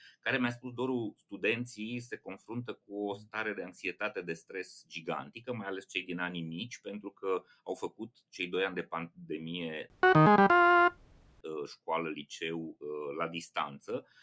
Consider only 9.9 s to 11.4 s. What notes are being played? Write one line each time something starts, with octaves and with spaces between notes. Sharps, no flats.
F#4
D#3
G#3
G3
F4